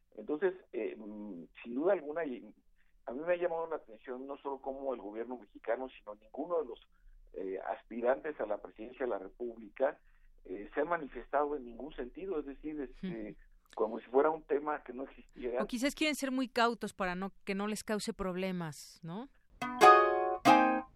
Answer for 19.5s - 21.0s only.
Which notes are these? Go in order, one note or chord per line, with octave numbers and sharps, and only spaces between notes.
B3
F4 F#4 G#4 C#5 D#5 F#5
A#3 C4 D#4 C5 G5 G#5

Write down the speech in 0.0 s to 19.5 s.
Entonces, eh, mm, sin duda alguna, a mí me ha llamado la atención no solo como el gobierno mexicano, sino ninguno de los eh, aspirantes a la presidencia de la República se ha manifestado en ningún sentido, es decir, este, como si fuera un tema que no existiera. O quizás quieren ser muy cautos para no que no les cause problemas, ¿no?